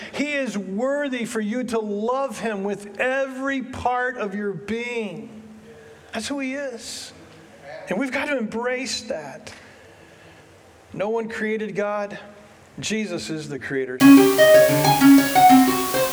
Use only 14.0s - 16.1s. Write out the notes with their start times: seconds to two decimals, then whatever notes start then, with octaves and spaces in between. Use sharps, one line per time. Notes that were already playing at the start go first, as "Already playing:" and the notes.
14.01 C#4
14.17 G4
14.38 D#5
14.54 C#5
14.68 D3
14.84 G#5
15.01 C#4
15.18 C#5
15.35 F#5
15.49 C4
15.67 F#4
15.94 C5